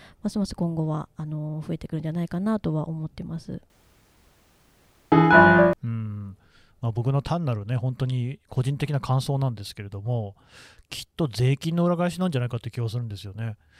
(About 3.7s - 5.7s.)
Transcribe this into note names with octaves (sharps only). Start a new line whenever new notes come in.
E3 G#4
G1 F3 E5 G#5 B5 F#6
D5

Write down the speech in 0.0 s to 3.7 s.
ますます今後はあの増えてくるんじゃないかなとは思ってます。